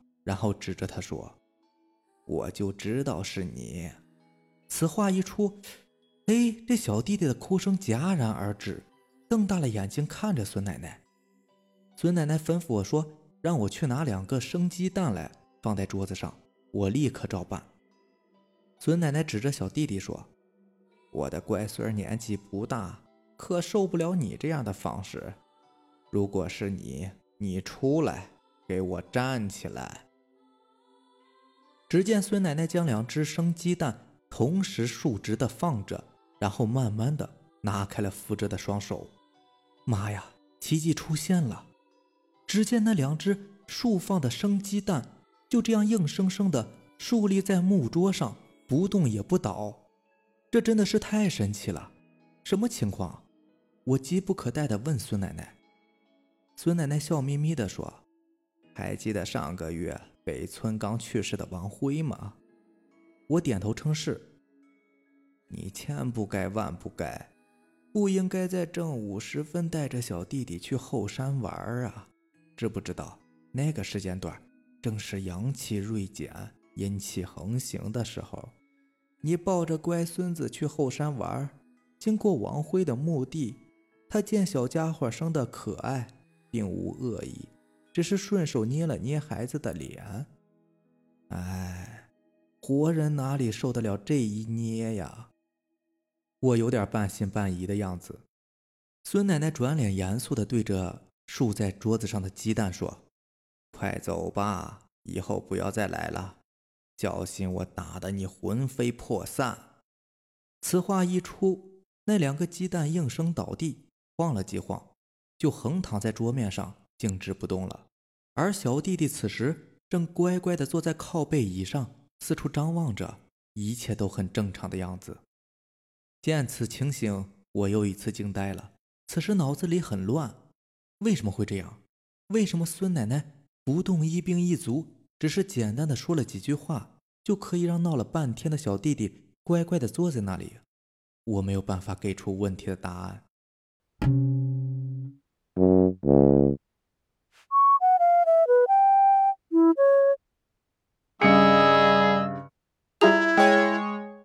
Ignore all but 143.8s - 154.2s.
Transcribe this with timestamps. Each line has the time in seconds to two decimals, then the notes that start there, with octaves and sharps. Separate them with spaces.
144.02 C3 C#4
145.57 F#2
146.05 C#2
147.52 C#6
147.81 F#5
147.99 F5
148.26 E5
148.48 B4
148.68 G5
149.52 E4
149.77 C#5
151.22 G2 C#3 G3 G#4 D#5 E6 C#7
153.01 G3 E4 F4 G#4 E5 A#5 F7
153.37 G#3 C#5 G5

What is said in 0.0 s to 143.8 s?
然后指着他说：“我就知道是你。”此话一出，哎，这小弟弟的哭声戛然而止，瞪大了眼睛看着孙奶奶。孙奶奶吩咐我说：“让我去拿两个生鸡蛋来，放在桌子上。”我立刻照办。孙奶奶指着小弟弟说：“我的乖孙年纪不大，可受不了你这样的方式。如果是你，你出来。”给我站起来！只见孙奶奶将两只生鸡蛋同时竖直的放着，然后慢慢的拿开了扶着的双手。妈呀，奇迹出现了！只见那两只竖放的生鸡蛋就这样硬生生的竖立在木桌上，不动也不倒。这真的是太神奇了！什么情况？我急不可待的问孙奶奶。孙奶奶笑眯眯的说。还记得上个月北村刚去世的王辉吗？我点头称是。你千不该万不该，不应该在正午时分带着小弟弟去后山玩啊！知不知道那个时间段正是阳气锐减、阴气横行的时候？你抱着乖孙子去后山玩，经过王辉的墓地，他见小家伙生得可爱，并无恶意。只是顺手捏了捏孩子的脸，哎，活人哪里受得了这一捏呀？我有点半信半疑的样子。孙奶奶转脸严肃地对着竖在桌子上的鸡蛋说：“快走吧，以后不要再来了，小心我打得你魂飞魄散。”此话一出，那两个鸡蛋应声倒地，晃了几晃，就横躺在桌面上，静止不动了。而小弟弟此时正乖乖地坐在靠背椅上，四处张望着，一切都很正常的样子。见此情形，我又一次惊呆了。此时脑子里很乱，为什么会这样？为什么孙奶奶不动一兵一卒，只是简单的说了几句话，就可以让闹了半天的小弟弟乖乖地坐在那里？我没有办法给出问题的答案。